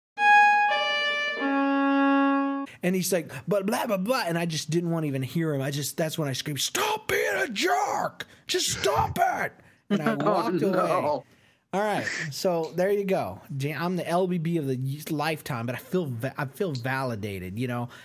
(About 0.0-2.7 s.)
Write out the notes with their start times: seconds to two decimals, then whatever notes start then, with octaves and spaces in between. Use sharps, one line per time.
0.18 G#5
0.69 D5
1.39 C#4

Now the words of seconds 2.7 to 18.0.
And he's like, "But blah blah blah," and I just didn't want to even hear him. I just that's when I screamed, "Stop being a jerk! Just stop it!" and I oh, walked no. away. All right, so there you go. I'm the LBB of the lifetime, but I feel va- I feel validated, you know.